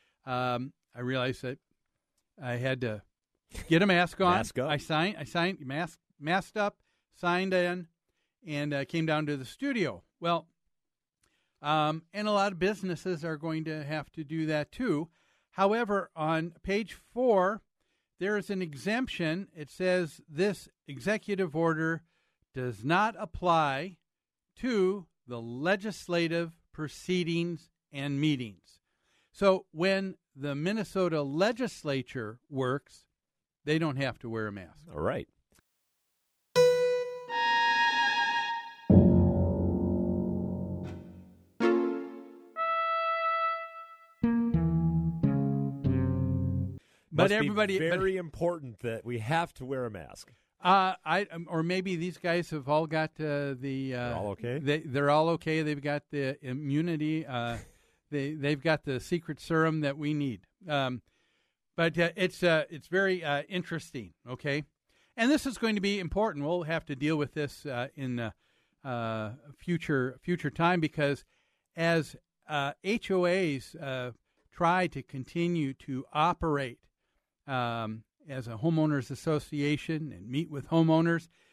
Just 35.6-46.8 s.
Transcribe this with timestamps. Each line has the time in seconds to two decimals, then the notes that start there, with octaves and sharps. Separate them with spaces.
36.56 B4
37.31 G#5 A#5
38.90 F#1 C2 F2
41.60 A#3 C#4 F4 A4
42.58 E5
44.23 A#3
44.54 D#2 E3
45.23 C#3 G#3
45.84 F#1 F#2 C3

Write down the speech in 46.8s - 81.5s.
But Must everybody- but- very important that we have to wear a mask. Uh, I um, or maybe these guys have all got uh, the. Uh, They're all okay? They they're all okay. They've got the immunity. Uh, they they've got the secret serum that we need. Um, but uh, it's uh, it's very uh, interesting. Okay, and this is going to be important. We'll have to deal with this uh, in uh, uh, future future time because as uh, HOAs uh, try to continue to operate um, as a homeowners association and meet with homeowners.